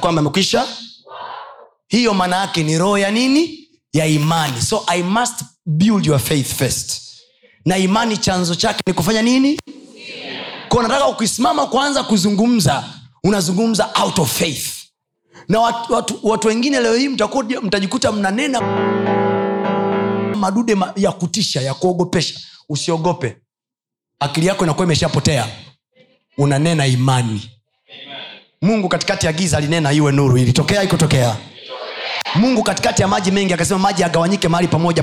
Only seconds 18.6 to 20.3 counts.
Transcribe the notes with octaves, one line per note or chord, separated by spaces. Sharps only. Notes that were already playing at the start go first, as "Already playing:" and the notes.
Already playing: A2 E3 G3
A2
E3 G3
A2
E3 G3
A2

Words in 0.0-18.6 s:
kwamba amekwisha hiyo maana yake ni roho ya nini? Ya imani. So i must build your faith first. Na imani chanzo chake ni kufanya nini? Ko nataka ukisimama kuanza kuzungumza unazungumza out of faith. Na watu, watu, watu wengine leo hii mtajikuta mnanena